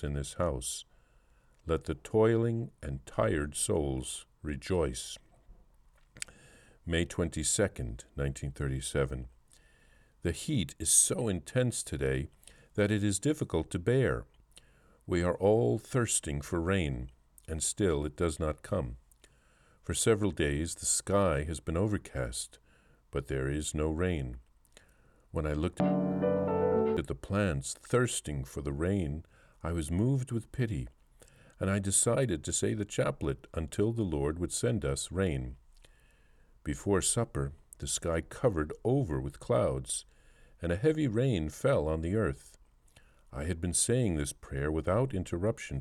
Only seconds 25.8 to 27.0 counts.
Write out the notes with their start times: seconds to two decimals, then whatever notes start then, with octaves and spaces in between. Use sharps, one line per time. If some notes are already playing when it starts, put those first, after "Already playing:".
Already playing: F#1 F#2 D3 D5 F#5
26.22 B4 D5
26.48 A4
26.61 B4
26.72 F#3 A3 A4